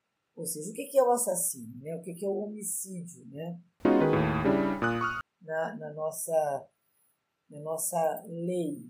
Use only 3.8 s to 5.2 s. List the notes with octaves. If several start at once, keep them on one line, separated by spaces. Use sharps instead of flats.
G#3 B3 C#4 D#4 F4 F#4
D#3 F#4 G#4 B4
D#2 A2
C#3 G3 D4 E4
A#2 D#6 F#6
C#6 D#6 F6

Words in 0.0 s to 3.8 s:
Ou seja, o que é o assassino? Né? O que é o homicídio né?